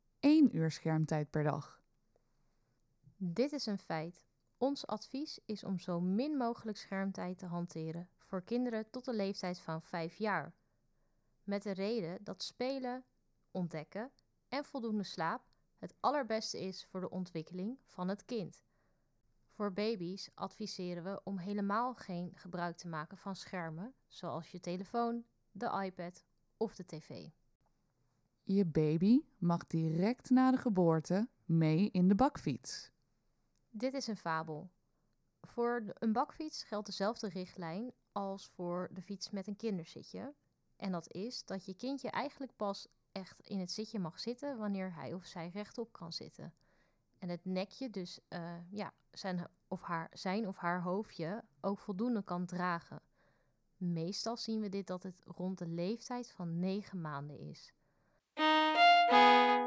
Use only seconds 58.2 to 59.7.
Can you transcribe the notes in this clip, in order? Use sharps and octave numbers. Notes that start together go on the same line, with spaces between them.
D#4
F5
B3 G#4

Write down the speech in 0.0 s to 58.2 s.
1 uur schermtijd per dag. Dit is een feit. Ons advies is om zo min mogelijk schermtijd te hanteren voor kinderen tot de leeftijd van 5 jaar. Met de reden dat spelen, ontdekken en voldoende slaap het allerbeste is voor de ontwikkeling van het kind. Voor baby's adviseren we om helemaal geen gebruik te maken van schermen, zoals je telefoon, de iPad of de tv. Je baby mag direct na de geboorte mee in de bakfiets. Dit is een fabel. Voor een bakfiets geldt dezelfde richtlijn als voor de fiets met een kinderzitje. En dat is dat je kindje eigenlijk pas echt in het zitje mag zitten wanneer hij of zij rechtop kan zitten. En het nekje dus uh, ja, zijn, of haar, zijn of haar hoofdje ook voldoende kan dragen. Meestal zien we dit dat het rond de leeftijd van 9 maanden is.